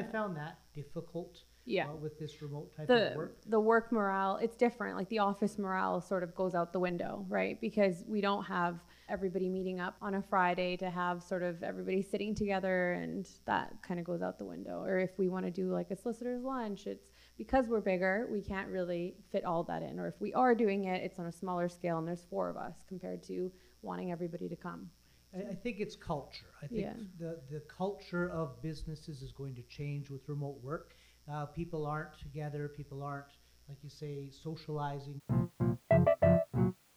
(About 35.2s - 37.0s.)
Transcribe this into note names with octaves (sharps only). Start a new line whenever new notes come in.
C2 A#2 F3
C2 A#2 F3
F#2 C#3 F3 E5
D5 E5
F#2 C#3 F3 D5 E5
C2 A#2 F#3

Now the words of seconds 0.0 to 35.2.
found that difficult yeah. Uh, with this remote type the, of work? The work morale, it's different. Like the office morale sort of goes out the window, right? Because we don't have everybody meeting up on a Friday to have sort of everybody sitting together and that kind of goes out the window. Or if we want to do like a solicitor's lunch, it's because we're bigger, we can't really fit all that in. Or if we are doing it, it's on a smaller scale and there's four of us compared to wanting everybody to come. I, think it's culture. I think yeah. the, the culture of businesses is going to change with remote work uh, people aren't together, people aren't, like you say, socializing,